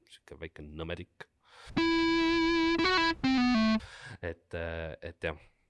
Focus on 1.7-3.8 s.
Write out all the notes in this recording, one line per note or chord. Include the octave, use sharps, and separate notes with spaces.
E4
E4
F#4
E4
C4
B3
A3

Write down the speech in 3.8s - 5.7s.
et, et jah,